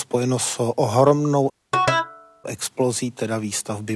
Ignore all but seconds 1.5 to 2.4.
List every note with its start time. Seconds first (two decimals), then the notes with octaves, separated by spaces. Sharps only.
1.73 F#4
1.88 E4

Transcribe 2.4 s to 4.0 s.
explozí teda výstavby